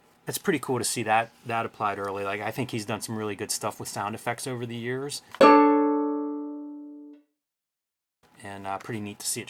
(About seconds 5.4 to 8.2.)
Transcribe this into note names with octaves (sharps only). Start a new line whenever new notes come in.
D4 A4 C#5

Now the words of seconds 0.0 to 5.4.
It's pretty cool to see that that applied early. Like I think he's done some really good stuff with sound effects over the years,